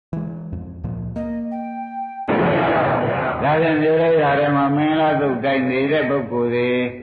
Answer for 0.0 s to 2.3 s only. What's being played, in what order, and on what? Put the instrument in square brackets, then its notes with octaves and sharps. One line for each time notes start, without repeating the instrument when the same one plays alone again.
[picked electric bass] E3 G#3
F2
C#2 A#2 F3
[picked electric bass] A#3 [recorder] D#5
[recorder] G5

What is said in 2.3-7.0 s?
ဒါပြန်ပြောလိုက်တာထဲမှာမင်္ဂလာသုတ်တိုက်နေတဲ့ပုဂ္ဂိုလ်တွေ